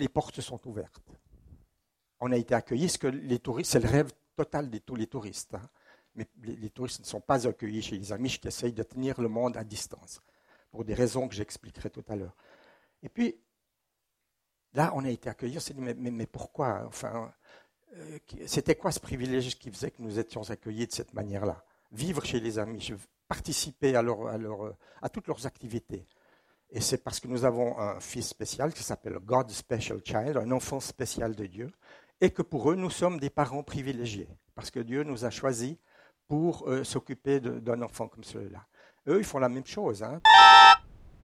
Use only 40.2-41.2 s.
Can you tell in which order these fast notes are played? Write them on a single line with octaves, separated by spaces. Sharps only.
A5 A#5 G5 E6